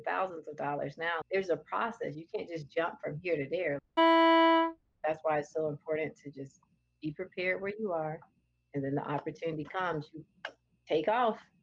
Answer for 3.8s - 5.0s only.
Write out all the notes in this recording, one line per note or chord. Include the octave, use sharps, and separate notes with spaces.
E4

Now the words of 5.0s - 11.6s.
That's why it's so important to just be prepared where you are. And then the opportunity comes, you take off